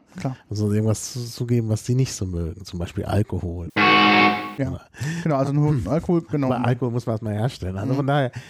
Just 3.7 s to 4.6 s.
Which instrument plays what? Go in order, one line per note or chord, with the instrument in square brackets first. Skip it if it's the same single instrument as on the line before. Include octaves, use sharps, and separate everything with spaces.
[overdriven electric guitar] G#2 F#4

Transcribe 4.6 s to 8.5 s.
Ja. Oder- Genau, also nur Alkohol, genau. Aber Alkohol muss man erstmal herstellen. Also Mhm. von daher